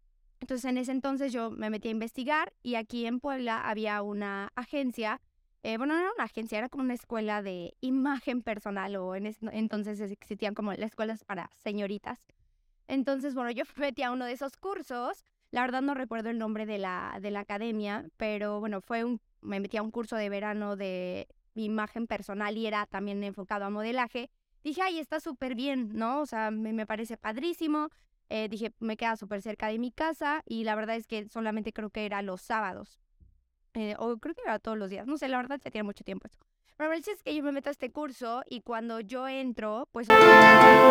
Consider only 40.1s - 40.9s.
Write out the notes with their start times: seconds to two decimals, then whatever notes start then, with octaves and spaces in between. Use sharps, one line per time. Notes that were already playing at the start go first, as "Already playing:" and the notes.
Already playing: A3 C4 A4
40.21 F4
40.41 A3
40.61 C4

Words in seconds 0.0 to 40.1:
Entonces en ese entonces yo me metí a investigar y aquí en Puebla había una agencia, eh, bueno, no era una agencia, era como una escuela de imagen personal o en entonces existían como las escuelas para señoritas. Entonces, bueno, yo metí a uno de esos cursos. La verdad no recuerdo el nombre de la, de la academia, pero bueno, fue un me metí a un curso de verano de imagen personal y era también enfocado a modelaje, dije, ay, está súper bien, ¿no? O sea, me, me parece padrísimo. Eh, dije, me queda súper cerca de mi casa y la verdad es que solamente creo que era los sábados. Eh, o creo que era todos los días, no sé, la verdad se tiene mucho tiempo eso. Pero el es que yo me meto a este curso y cuando yo entro, pues